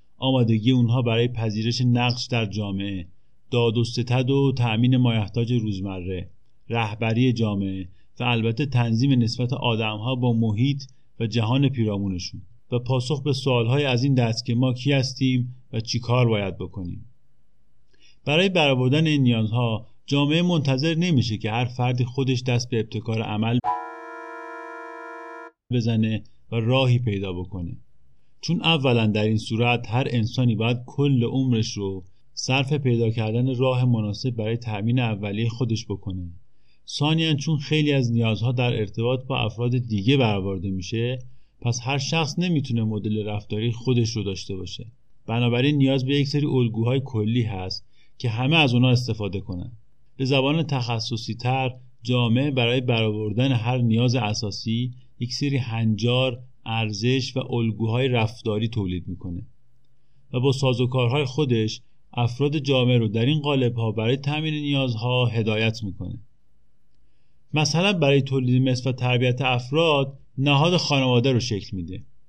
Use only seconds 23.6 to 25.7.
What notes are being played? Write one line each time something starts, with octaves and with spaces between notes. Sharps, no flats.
E4 F4 A#4 F#5 G#5 B5